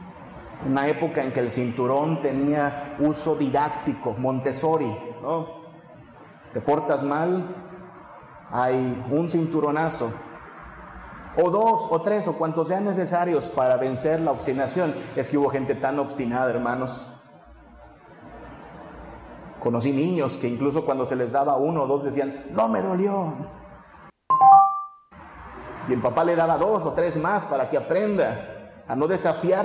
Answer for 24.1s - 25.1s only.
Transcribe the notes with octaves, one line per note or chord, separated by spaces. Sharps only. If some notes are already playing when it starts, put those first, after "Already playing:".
C6
G5
D6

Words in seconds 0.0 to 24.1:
Una época en que el cinturón tenía uso didáctico, Montessori, ¿no? Te portas mal, hay un cinturonazo, o dos, o tres, o cuantos sean necesarios para vencer la obstinación. Es que hubo gente tan obstinada, hermanos. Conocí niños que incluso cuando se les daba uno o dos decían, no me dolió.